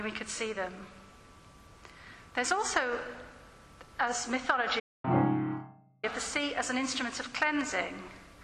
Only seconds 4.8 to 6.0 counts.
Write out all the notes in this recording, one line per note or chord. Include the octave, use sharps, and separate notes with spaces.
G#2 C3 F3 C#4